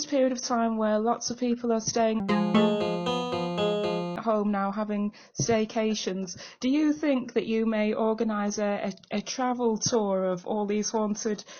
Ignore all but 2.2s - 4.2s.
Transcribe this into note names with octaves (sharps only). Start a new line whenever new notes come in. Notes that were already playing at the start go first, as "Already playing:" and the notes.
Already playing: G3
F3 G#3
G#3 A3
F3
B3
F3
G#3
F3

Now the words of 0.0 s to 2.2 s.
period of time where lots of people are staying